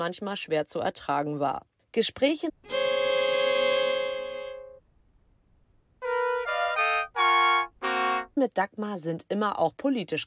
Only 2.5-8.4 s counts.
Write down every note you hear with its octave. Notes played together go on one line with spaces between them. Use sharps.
G#4 C5 C#5
A#4 B4
B4 D5 D#5 F5
A4 D#5 F5 G5 D#6
F4 A#4 F#5 G#5 C#6
A#3 C4 F#4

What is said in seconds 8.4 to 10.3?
mit Dagmar sind immer auch politisch